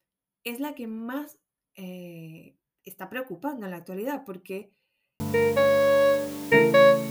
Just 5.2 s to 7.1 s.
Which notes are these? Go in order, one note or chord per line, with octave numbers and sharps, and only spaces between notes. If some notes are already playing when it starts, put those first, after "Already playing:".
Already playing: G2 D3 A3
A#4
C#5
C#3 E3 A3 E4 A#4
C#5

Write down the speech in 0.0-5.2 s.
es la que más eh, está preocupando en la actualidad porque